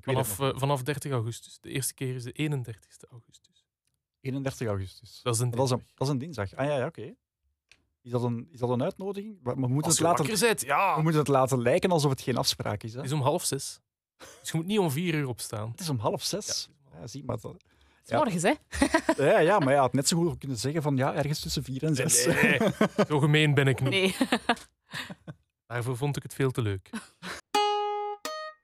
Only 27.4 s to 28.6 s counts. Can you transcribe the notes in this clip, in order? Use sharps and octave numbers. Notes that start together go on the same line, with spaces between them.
G#4
D#5